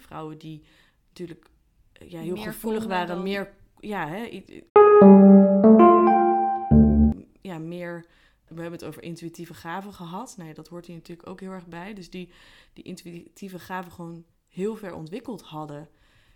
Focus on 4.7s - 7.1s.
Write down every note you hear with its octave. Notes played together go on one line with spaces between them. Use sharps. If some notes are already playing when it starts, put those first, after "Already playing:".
G#4
G3
A3
F4
G5
D2